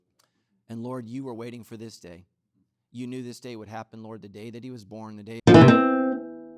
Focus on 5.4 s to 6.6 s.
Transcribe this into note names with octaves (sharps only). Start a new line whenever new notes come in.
F3
E3
C3
C4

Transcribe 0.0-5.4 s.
And Lord, you were waiting for this day. You knew this day would happen, Lord, the day that he was born, the day